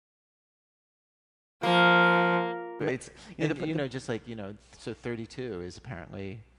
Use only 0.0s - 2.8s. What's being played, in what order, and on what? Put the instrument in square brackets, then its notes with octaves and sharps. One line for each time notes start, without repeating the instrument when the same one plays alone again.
[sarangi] F3 [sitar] A#3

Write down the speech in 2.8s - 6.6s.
mean, It's- you know, the- you know, just like you know, so 32 is apparently